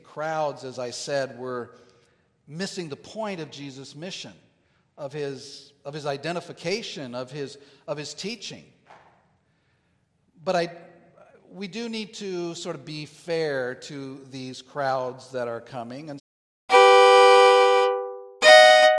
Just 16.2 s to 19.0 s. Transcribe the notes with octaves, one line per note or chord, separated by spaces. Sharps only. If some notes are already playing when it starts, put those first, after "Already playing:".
G4 B4
D#5 F#5